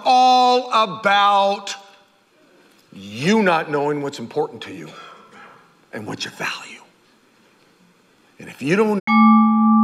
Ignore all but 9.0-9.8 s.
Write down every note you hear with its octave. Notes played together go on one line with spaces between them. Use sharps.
A3 G#5 D6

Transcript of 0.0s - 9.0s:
all about you not knowing what's important to you and what you value. And if you don't